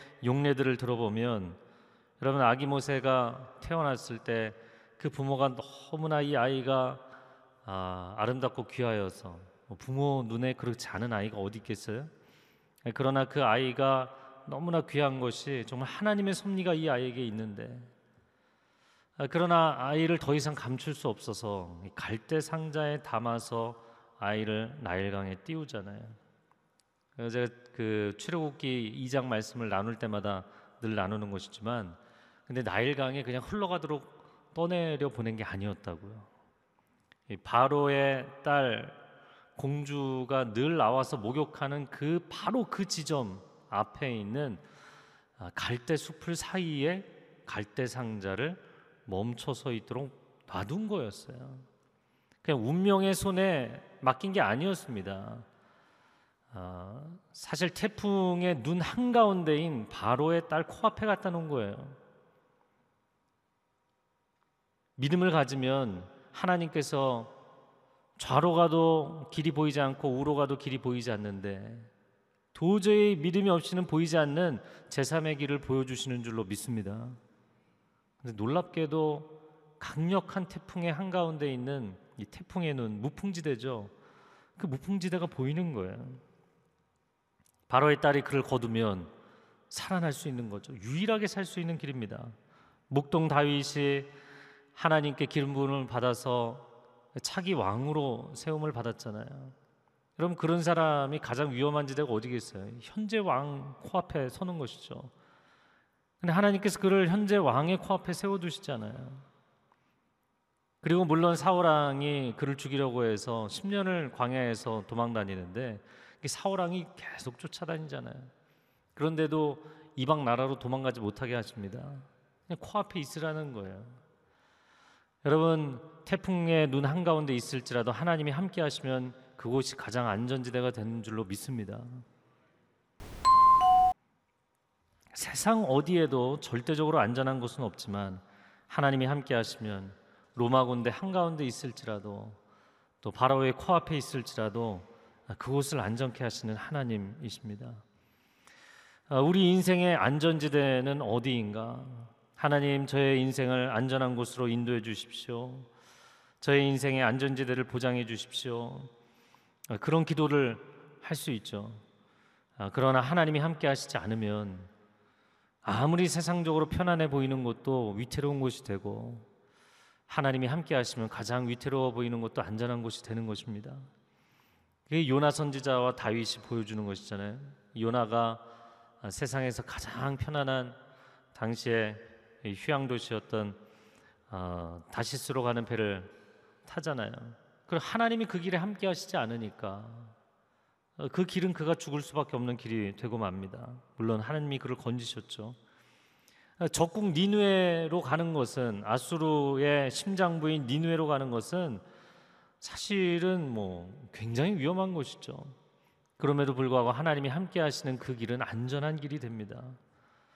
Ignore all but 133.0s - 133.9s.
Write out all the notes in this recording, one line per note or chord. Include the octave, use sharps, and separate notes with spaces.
C6
F#5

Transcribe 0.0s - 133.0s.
용례들을 들어보면 여러분 아기 모세가 태어났을 때 그 부모가 너무나 이 아이가 아, 아름답고 귀하여서 뭐 부모 눈에 그렇지 않은 아이가 어디 있겠어요? 그러나 그 아이가 너무나 귀한 것이 정말 하나님의 섭리가 이 아이에게 있는데 아, 그러나 아이를 더 이상 감출 수 없어서 갈대 상자에 담아서 아이를 나일강에 띄우잖아요. 제가 그 출애굽기 2장 말씀을 나눌 때마다 늘 나누는 것이지만 근데 나일강에 그냥 흘러가도록 떠내려 보낸 게 아니었다고요. 바로의 딸 공주가 늘 나와서 목욕하는 그 바로 그 지점 앞에 있는 아, 갈대 숲을 사이에 갈대 상자를 멈춰 서 있도록 놔둔 거였어요. 그냥 운명의 손에 맡긴 게 아니었습니다. 아, 사실 태풍의 눈 한가운데인 바로의 딸 코앞에 갖다 놓은 거예요. 믿음을 가지면 하나님께서 좌로 가도 길이 보이지 않고 우로 가도 길이 보이지 않는데 도저히 믿음이 없이는 보이지 않는 제3의 길을 보여주시는 줄로 믿습니다. 근데 놀랍게도 강력한 태풍의 한가운데 있는 이 태풍의 눈, 무풍지대죠. 그 무풍지대가 보이는 거예요. 바로의 딸이 그를 거두면 살아날 수 있는 거죠. 유일하게 살 수 있는 길입니다. 목동 다윗이 하나님께 기름 부음을 받아서 차기 왕으로 세움을 받았잖아요. 여러분 그런 사람이 가장 위험한 지대가 어디겠어요? 현재 왕 코앞에 서는 것이죠. 근데 하나님께서 그를 현재 왕의 코앞에 세워 두시잖아요. 그리고 물론 사울 왕이 그를 죽이려고 해서 10년을 광야에서 도망 다니는데 사울 왕이 계속 쫓아다니잖아요. 그런데도 이방 나라로 도망가지 못하게 하십니다. 코앞에 있으라는 거예요. 여러분 태풍의 눈 한가운데 있을지라도 하나님이 함께 하시면 그곳이 가장 안전지대가 되는 줄로 믿습니다.